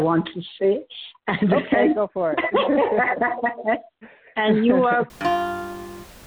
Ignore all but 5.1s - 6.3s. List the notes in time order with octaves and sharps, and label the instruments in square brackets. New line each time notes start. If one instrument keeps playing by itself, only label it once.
[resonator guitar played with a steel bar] G2 F4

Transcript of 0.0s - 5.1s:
want to say. And okay, go for it. and you work